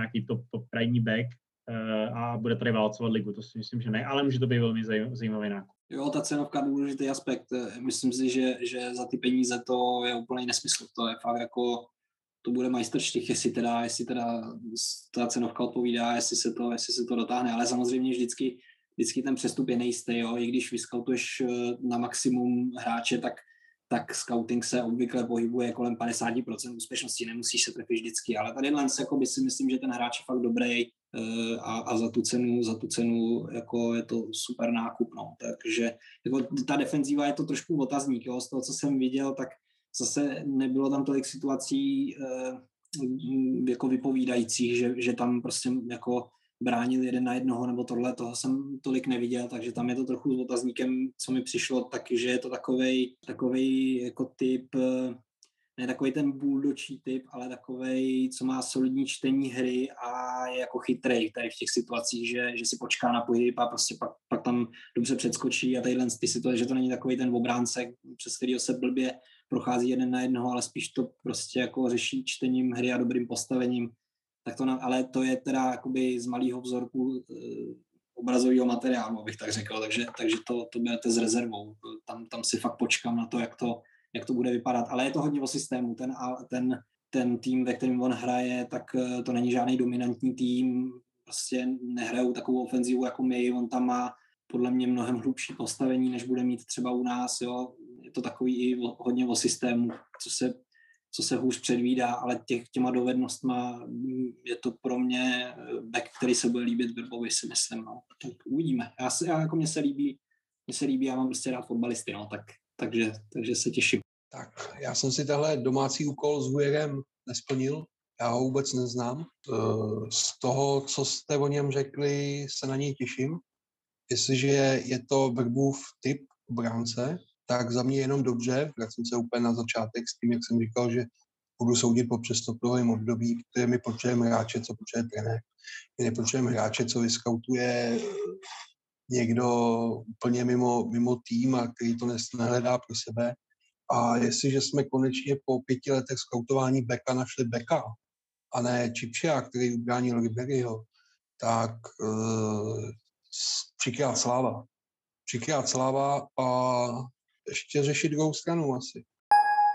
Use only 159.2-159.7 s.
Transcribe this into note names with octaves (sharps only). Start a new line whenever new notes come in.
G#5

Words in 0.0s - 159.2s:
nějaký top, top krajní back uh, a bude tady válcovat ligu. To si myslím, že ne, ale může to být velmi zaj- zajímavý nákup. Jo, ta cenovka je důležitý aspekt. Myslím si, že, že za ty peníze to je úplný nesmysl. To je fakt jako, to bude majstrštích, jestli teda, jestli teda ta cenovka odpovídá, jestli se to, jestli se to dotáhne, ale samozřejmě vždycky, vždycky ten přestup je nejistý, jo. i když vyskautuješ eh, na maximum hráče, tak tak scouting se obvykle pohybuje kolem 50% úspěšnosti, nemusíš se trefit vždycky, ale tady jako by si myslím, že ten hráč je fakt dobrý a, a za tu cenu, za tu cenu jako je to super nákup, no. takže jako ta defenzíva je to trošku otazník, jo. z toho, co jsem viděl, tak zase nebylo tam tolik situací eh, jako vypovídajících, že, že tam prostě jako bránil jeden na jednoho nebo tohle, toho jsem tolik neviděl, takže tam je to trochu s otazníkem, co mi přišlo, takže je to takovej, takovej jako typ, ne takový ten buldočí typ, ale takový, co má solidní čtení hry a je jako chytrý tady v těch situacích, že, že si počká na pohyb a prostě pak, pak tam dobře předskočí a tadyhle ty situace, že to není takový ten obránce, přes kterého se blbě prochází jeden na jednoho, ale spíš to prostě jako řeší čtením hry a dobrým postavením tak to, ale to je teda jakoby z malého vzorku e, obrazového materiálu, abych tak řekl, takže, takže to, to berete s rezervou. Tam, tam si fakt počkám na to, jak to, jak to bude vypadat. Ale je to hodně o systému. Ten, ten, ten tým, ve kterém on hraje, tak eh, to není žádný dominantní tým, prostě nehrajou takovou ofenzivu jako my, on tam má podle mě mnohem hlubší postavení, než bude mít třeba u nás, jo. Je to takový i hodně o systému, co se co se hůř předvídá, ale těch, těma dovednostma je to pro mě eh, back, který se bude líbit Vrbovi, si myslím. No. Tak uvidíme. Já, se, já jako mě se líbí, mě se líbí, já mám prostě rád fotbalisty, no, tak, takže, takže se těším. Tak, já jsem si tahle domácí úkol s Hujerem nesplnil, já ho vůbec neznám. Eh, z toho, co jste o něm řekli, se na něj těším. Jestliže je to Vrbův typ obránce, tak za mě jenom dobře. Vracím se úplně na začátek s tím, jak jsem říkal, že budu soudit po přestupovém období, které my potřebujeme hráče, co potřebuje trenér. My nepotřebujeme hráče, co vyskautuje někdo úplně mimo, mimo tým a který to nehledá pro sebe. A jestliže jsme konečně po pěti letech skautování Beka našli Beka a ne Čipšia, který ubránil Riberyho, tak uh, třikrát sláva. Třikrát sláva a ještě řešit druhou stranu asi.